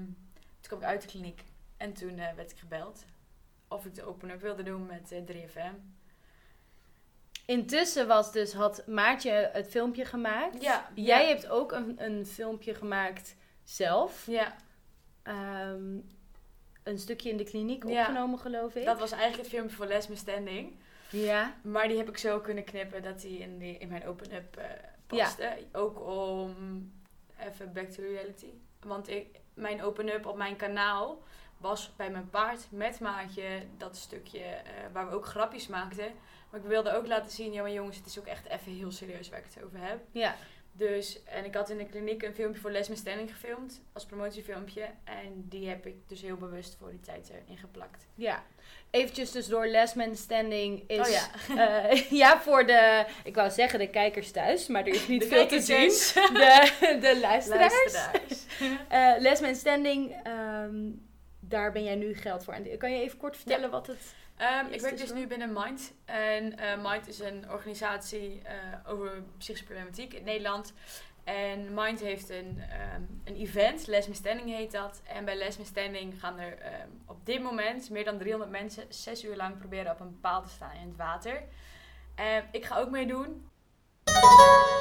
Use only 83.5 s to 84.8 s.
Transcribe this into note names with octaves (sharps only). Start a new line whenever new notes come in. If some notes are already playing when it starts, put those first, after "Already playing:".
D#5
F#5
B4
B5
C#5